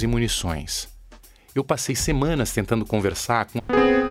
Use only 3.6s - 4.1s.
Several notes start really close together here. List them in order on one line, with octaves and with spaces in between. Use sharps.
B3 G#4 C4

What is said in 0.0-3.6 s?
e munições. Eu passei semanas tentando conversar com